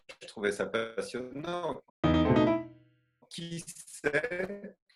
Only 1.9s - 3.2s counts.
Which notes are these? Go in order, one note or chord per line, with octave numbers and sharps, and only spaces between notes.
E2 D#4
D#4
B2 A3 C4
D#4
E4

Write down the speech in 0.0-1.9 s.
je trouvais ça passionnant.